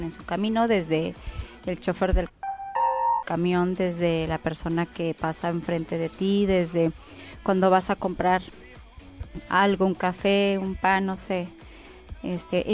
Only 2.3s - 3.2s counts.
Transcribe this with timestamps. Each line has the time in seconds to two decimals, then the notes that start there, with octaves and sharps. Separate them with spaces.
2.43 G5
2.75 C5 A5 A#5